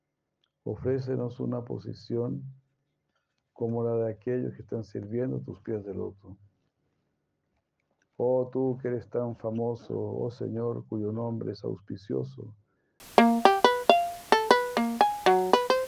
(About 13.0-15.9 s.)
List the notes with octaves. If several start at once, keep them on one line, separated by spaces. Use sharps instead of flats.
A#3
G4
B4
F5
A4
B4
A#3
G#5
F#3
B4
C5